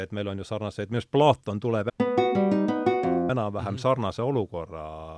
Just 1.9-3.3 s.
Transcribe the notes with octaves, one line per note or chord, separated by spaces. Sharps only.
B3
F#4
G3
D#4
B3
F#4
F2